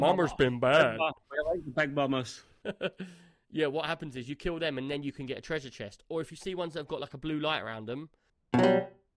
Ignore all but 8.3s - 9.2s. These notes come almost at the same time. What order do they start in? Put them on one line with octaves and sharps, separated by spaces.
B2 F#3 G3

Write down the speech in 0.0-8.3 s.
mama's been bad. I like the yeah, what happens is you kill them and then you can get a treasure chest. Or if you see ones that have got like a blue light around them,